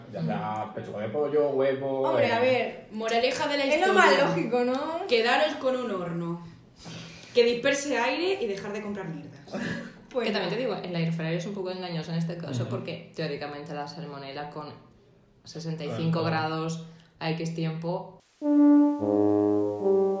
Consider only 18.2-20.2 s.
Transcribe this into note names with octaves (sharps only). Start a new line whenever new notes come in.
D4
G#2
G3